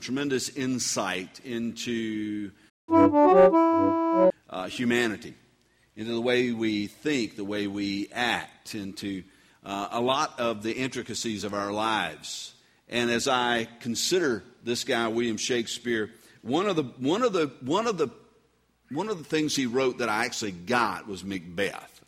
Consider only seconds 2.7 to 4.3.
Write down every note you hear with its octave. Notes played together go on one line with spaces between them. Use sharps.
G2 E4
D4
F#4
F#3 G4
E4
G2
F#3